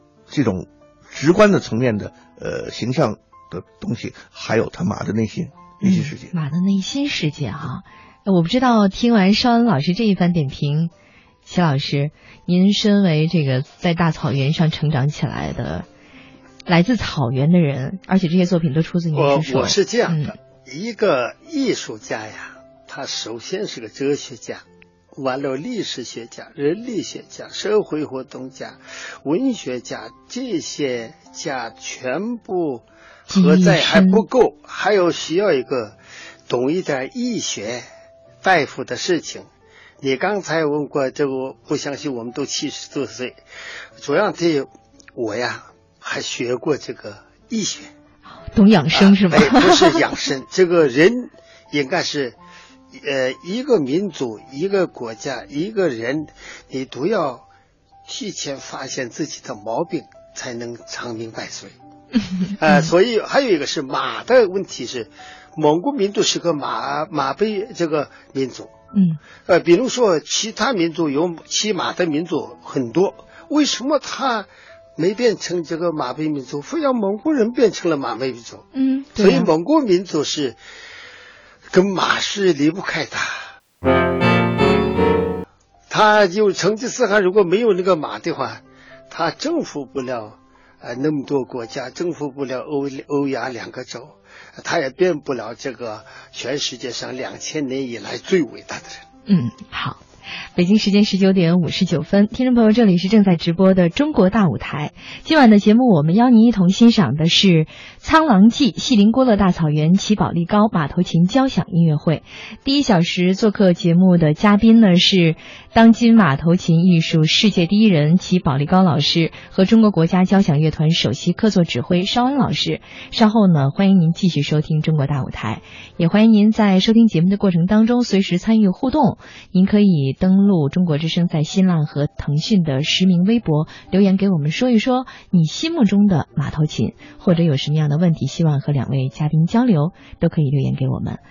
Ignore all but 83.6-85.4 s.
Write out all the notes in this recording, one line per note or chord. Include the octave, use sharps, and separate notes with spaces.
F2 C3 F3
A#2 F3 A4
D2 C#3 F#3 A4
F2 D3 F#3 A#4